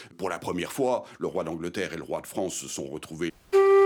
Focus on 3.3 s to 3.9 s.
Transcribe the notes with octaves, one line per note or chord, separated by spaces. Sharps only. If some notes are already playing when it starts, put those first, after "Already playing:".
G4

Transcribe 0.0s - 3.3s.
Pour la première fois, le roi d'Angleterre et le roi de France se sont retrouvés